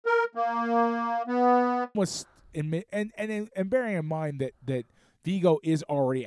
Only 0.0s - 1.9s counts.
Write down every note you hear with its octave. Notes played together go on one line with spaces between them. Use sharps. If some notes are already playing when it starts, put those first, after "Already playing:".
A#4
A#3
B3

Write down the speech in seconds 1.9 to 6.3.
was in and and and bearing in mind that that Vigo is already